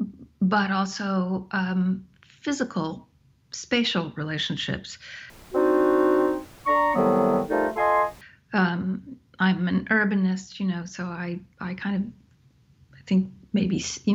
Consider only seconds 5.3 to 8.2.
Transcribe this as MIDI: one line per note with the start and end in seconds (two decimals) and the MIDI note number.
5.54 6.37 60
5.54 6.37 62
5.54 6.37 63
5.54 6.37 66
6.66 6.91 62
6.66 6.91 82
6.66 6.91 85
6.95 7.40 45
6.95 7.40 48
6.95 7.40 51
6.95 7.40 54
6.95 7.40 55
6.95 7.40 59
7.49 7.68 53
7.49 7.68 55
7.49 7.68 57
7.49 7.68 63
7.49 7.68 69
7.49 7.68 70
7.76 8.02 65
7.76 8.02 69
7.76 8.02 75
7.76 8.02 80
7.76 8.02 84